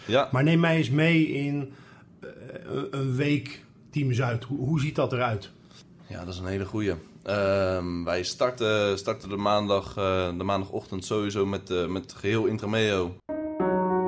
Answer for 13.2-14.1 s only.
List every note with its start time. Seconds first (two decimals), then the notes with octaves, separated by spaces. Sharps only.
13.29 D#4
13.60 F#3
13.90 F#4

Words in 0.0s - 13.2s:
Ja. Maar neem mij eens mee in een week Team Zuid. Hoe, hoe ziet dat eruit? Ja, dat is een hele goeie. Ehm, wij starten, starten de, maandag, eh, de maandagochtend sowieso met, eh, met geheel Intrameo.